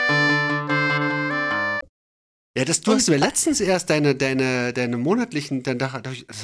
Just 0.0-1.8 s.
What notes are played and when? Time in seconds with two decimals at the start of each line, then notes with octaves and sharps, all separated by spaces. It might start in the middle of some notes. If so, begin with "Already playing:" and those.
Already playing: B3 D5
0.09 D3
0.29 D3
0.49 D3
0.69 D3 C5
0.90 D3
1.00 C5
1.10 D3
1.31 C4 D5
1.51 G#2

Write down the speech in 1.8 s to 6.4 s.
Ja, das, du hast mir letztens erst deine, deine, deine monatlichen, dann dachte ich, das